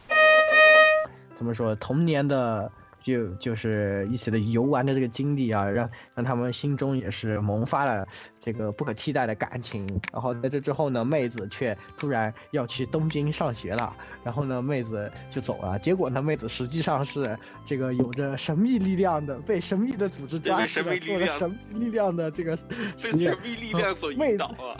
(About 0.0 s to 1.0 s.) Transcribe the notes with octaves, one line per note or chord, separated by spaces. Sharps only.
D#5
D#5